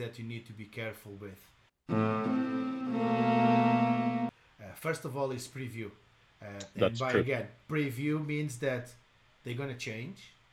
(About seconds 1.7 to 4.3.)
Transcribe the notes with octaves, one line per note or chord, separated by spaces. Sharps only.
A2
C4
B2 A3 A#3